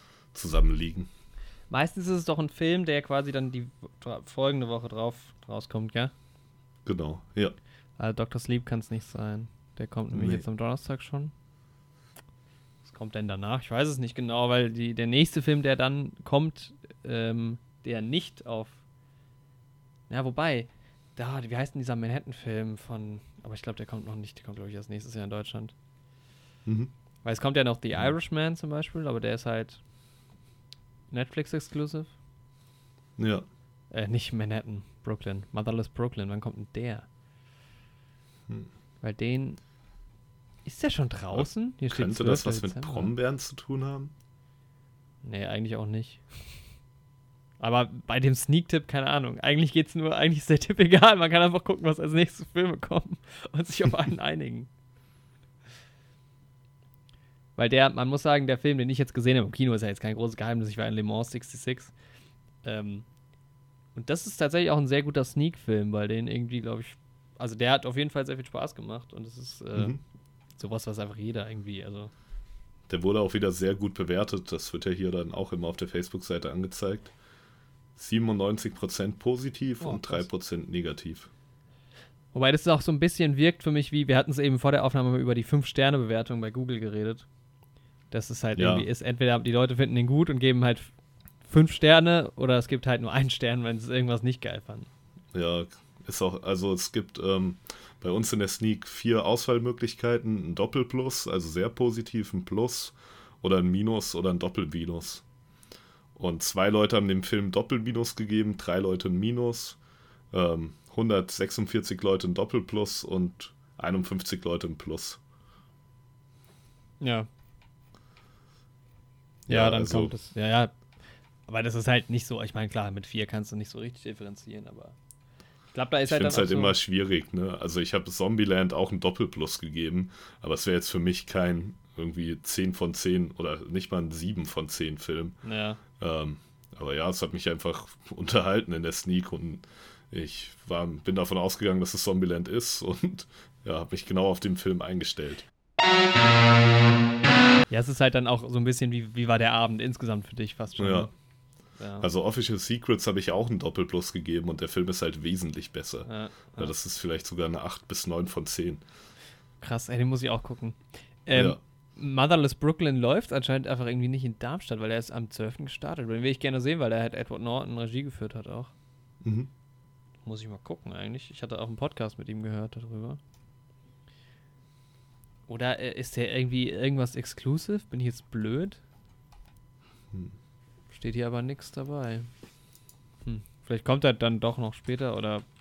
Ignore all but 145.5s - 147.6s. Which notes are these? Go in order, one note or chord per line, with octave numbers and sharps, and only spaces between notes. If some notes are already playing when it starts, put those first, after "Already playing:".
F#4 A#5
A#2
C#3 B3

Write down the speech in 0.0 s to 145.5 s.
zusammenliegen. Meistens ist es doch ein Film, der quasi dann die folgende Woche drauf rauskommt, gell? Genau, ja. Also Dr. Sleep kann es nicht sein. Der kommt nämlich Nee. jetzt am Donnerstag schon. Kommt denn danach? Ich weiß es nicht genau, weil die, der nächste Film, der dann kommt, ähm, der nicht auf. Ja, wobei, da, wie heißt denn dieser Manhattan-Film von. Aber ich glaube, der kommt noch nicht. Der kommt, glaube ich, erst nächstes Jahr in Deutschland. Mhm. Weil es kommt ja noch The Irishman zum Beispiel, aber der ist halt Netflix-exclusive. Ja. Äh, nicht Manhattan, Brooklyn. Motherless Brooklyn. Wann kommt denn der? Hm. Weil den. Ist der schon draußen? Hier steht Könnte das 12. was mit Dezember. Brombeeren zu tun haben? Nee, eigentlich auch nicht. Aber bei dem Sneak-Tipp, keine Ahnung. Eigentlich geht's nur, eigentlich ist der Tipp egal. Man kann einfach gucken, was als nächstes Filme kommen und sich auf einen einigen. Weil der, man muss sagen, der Film, den ich jetzt gesehen habe im Kino, ist ja jetzt kein großes Geheimnis. Ich war in Le Mans 66. Ähm, und das ist tatsächlich auch ein sehr guter Sneak-Film, weil den irgendwie, glaube ich, also der hat auf jeden Fall sehr viel Spaß gemacht und es ist äh, Mhm. Sowas, was einfach jeder irgendwie, also Der wurde auch wieder sehr gut bewertet. Das wird ja hier dann auch immer auf der Facebook-Seite angezeigt. 97% positiv Oh, und krass. 3% negativ. Wobei das auch so ein bisschen wirkt für mich wie, wir hatten es eben vor der Aufnahme über die 5-Sterne-Bewertung bei Google geredet. Das ist halt Ja. irgendwie ist, entweder die Leute finden den gut und geben halt 5 Sterne oder es gibt halt nur einen Stern, wenn sie irgendwas nicht geil fanden. Ja, ist auch, also es gibt ähm, bei uns in der Sneak vier Auswahlmöglichkeiten: ein Doppelplus, also sehr positiv, ein Plus oder ein Minus oder ein Doppelminus. Und zwei Leute haben dem Film Doppelminus gegeben, drei Leute ein Minus, ähm, 146 Leute ein Doppelplus und 51 Leute ein Plus. Ja. Ja, Ja, dann also- kommt es. Ja, ja. Aber das ist halt nicht so, ich meine, klar, mit 4 kannst du nicht so richtig differenzieren, aber glaube, da ist Ich halt finde dann es halt so, immer schwierig, ne? Also ich habe Zombieland auch ein Doppelplus gegeben, aber es wäre jetzt für mich kein irgendwie 10 von 10 oder nicht mal ein 7 von 10 Film. Ja. Ähm, aber ja, es hat mich einfach unterhalten in der Sneak und ich war, bin davon ausgegangen, dass es Zombieland ist und ja, habe mich genau auf den Film eingestellt.